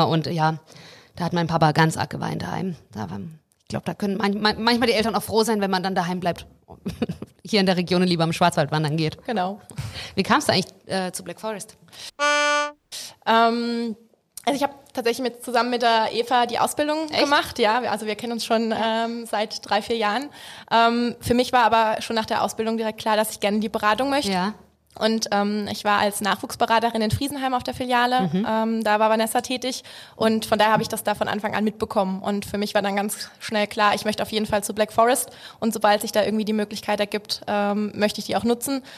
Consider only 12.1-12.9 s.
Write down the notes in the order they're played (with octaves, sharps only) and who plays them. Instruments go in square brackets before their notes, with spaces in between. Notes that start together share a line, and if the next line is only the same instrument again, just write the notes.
[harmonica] D4